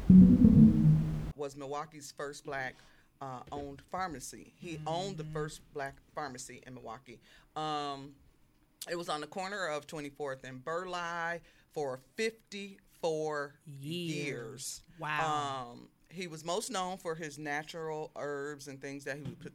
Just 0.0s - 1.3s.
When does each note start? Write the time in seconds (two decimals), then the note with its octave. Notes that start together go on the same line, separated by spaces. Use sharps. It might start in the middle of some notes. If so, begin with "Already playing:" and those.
0.10 F#3
0.21 B3
0.33 B3
0.44 A3
0.56 D#3